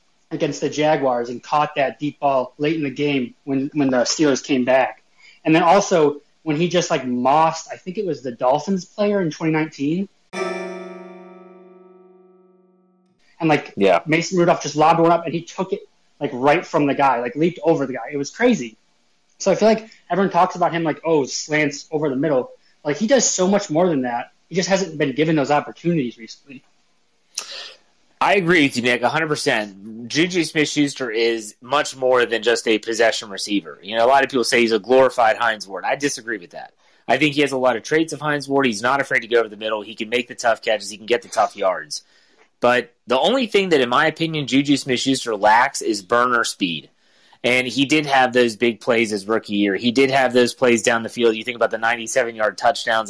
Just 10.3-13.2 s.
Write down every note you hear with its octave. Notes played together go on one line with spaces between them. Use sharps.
F#3 A#3 F4 G4 D5 E5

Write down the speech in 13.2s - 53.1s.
and like yeah. Mason Rudolph just lobbed one up and he took it like right from the guy, like leaped over the guy. It was crazy. So I feel like everyone talks about him like, oh, slants over the middle. Like he does so much more than that. He just hasn't been given those opportunities recently. I agree with you, Nick, 100%. Juju Smith Schuster is much more than just a possession receiver. You know, a lot of people say he's a glorified Hines Ward. I disagree with that. I think he has a lot of traits of Hines Ward. He's not afraid to go over the middle. He can make the tough catches. He can get the tough yards. But the only thing that, in my opinion, Juju Smith Schuster lacks is burner speed. And he did have those big plays his rookie year. He did have those plays down the field. You think about the 97 yard touchdowns.